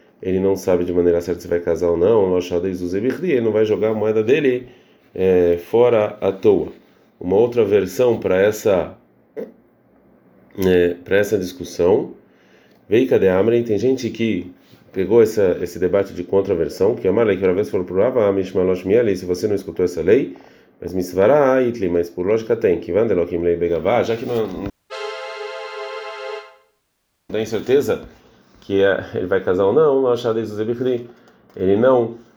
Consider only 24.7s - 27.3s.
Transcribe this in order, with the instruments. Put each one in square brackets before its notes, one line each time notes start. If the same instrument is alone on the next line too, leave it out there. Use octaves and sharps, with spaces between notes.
[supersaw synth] G#4 A4 C5 E5 C6 F6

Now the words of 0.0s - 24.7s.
ele não sabe de maneira certa se vai casar ou não, ele não vai jogar a moeda dele é, fora à toa. Uma outra versão para essa é, para essa discussão, Veika de Amrei, tem gente que pegou essa, esse debate de contraversão, que a Malek uma vez falou para o Rava, se você não escutou essa lei, mas Misvará Itli, mas por lógica tem, que Vandelokim Lei Begavá, já que não, não